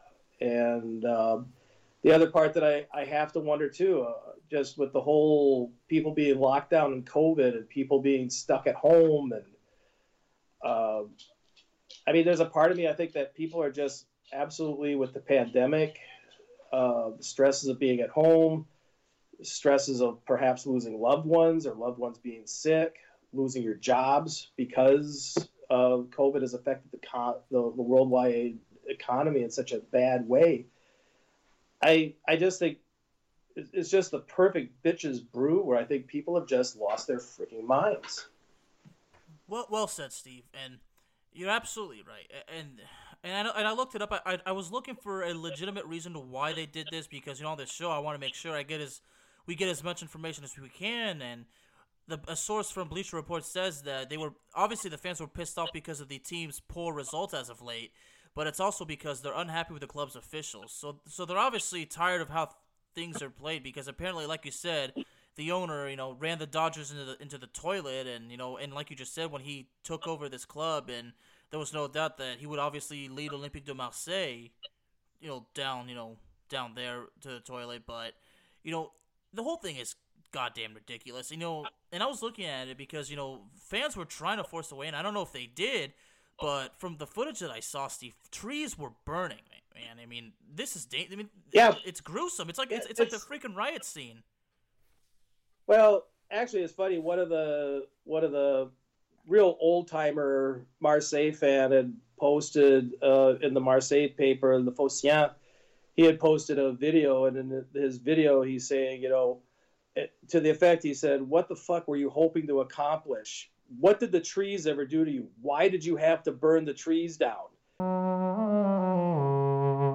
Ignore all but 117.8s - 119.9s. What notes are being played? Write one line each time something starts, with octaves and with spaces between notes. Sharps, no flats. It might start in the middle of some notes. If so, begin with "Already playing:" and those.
Already playing: F#3
A3
G#3
G3
F#3
F3
C#3